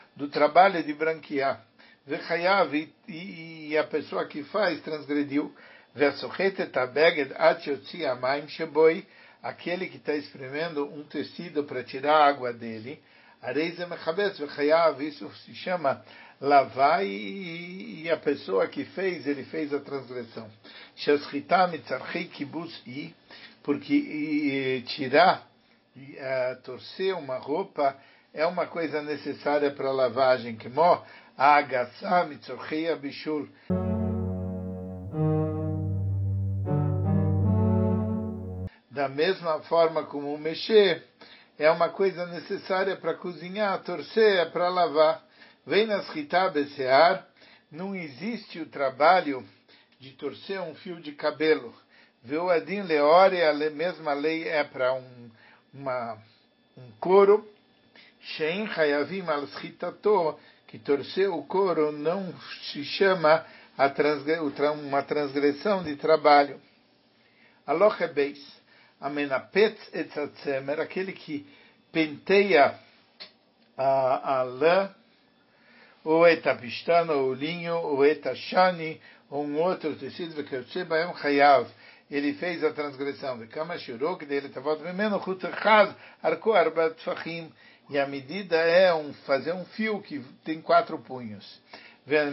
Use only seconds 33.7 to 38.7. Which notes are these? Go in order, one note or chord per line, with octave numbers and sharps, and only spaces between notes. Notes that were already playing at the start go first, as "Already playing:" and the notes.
Already playing: F#2 F#3 A3
G2 D#3
G2 D3 F#3
D#3 G3
F#3 A3
F#2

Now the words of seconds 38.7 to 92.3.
da mesma forma como mexer, é uma coisa necessária para cozinhar, torcer é para lavar. Vem nas besear, não existe o trabalho de torcer um fio de cabelo. Viu Adin Leore, a mesma lei é para um, uma, um couro. Shein Hayavim al que torcer o couro não se chama uma transgressão de trabalho. Aloche beis. Amenapetz etzatzemer, aquele que penteia a, a lã, ou etapistano, ou linho, ou etashani, ou um outro tecido, Vekertsebaem Chayav, ele fez a transgressão. Vekama Shurok, dele Tavot Memeno, Chutachaz, Arko Arbat Fahim, e a medida é um, fazer um fio que tem quatro punhos.